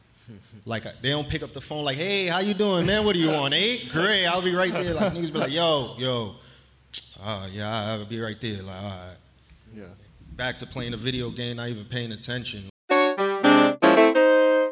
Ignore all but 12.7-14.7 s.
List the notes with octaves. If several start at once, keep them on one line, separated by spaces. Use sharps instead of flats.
D4 F#4 C#5
G3
C3 G#3 C4 D4
F3 G#3 A#3 C#4 E4
A3 C4 E4
D#4 C5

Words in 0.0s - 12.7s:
Like they don't pick up the phone, like, hey, how you doing, man? What are you on? Hey, great, I'll be right there. Like niggas be like, yo, yo, uh, yeah, I'll be right there. Like, all right Yeah. Back to playing a video game, not even paying attention.